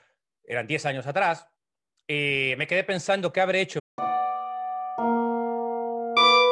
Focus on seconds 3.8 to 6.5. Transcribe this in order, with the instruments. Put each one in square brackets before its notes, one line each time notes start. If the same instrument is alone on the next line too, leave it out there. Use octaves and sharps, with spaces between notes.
[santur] D5 F#5 D#6
A#3
[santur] B4 [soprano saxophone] D6